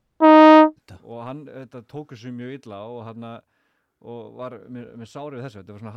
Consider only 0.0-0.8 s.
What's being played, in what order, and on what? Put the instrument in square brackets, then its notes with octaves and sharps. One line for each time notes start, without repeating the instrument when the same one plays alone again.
[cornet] D#4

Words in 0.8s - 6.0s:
og hann þetta, tók þessu mjög illa og hann og var með, með sári við þessu. Þetta var svona